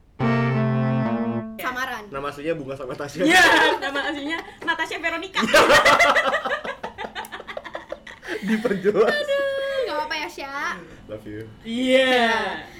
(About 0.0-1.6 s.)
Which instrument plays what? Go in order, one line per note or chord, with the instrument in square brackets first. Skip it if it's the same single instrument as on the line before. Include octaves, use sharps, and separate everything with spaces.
[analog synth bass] C3 [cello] A#3 A4
[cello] A3
[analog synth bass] A#2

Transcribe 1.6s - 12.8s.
samaran nama aslinya bunga sama Tasya Iya, nama aslinya Natasha Veronica. diperjelas nggak apa-apa ya Sya love you Iya.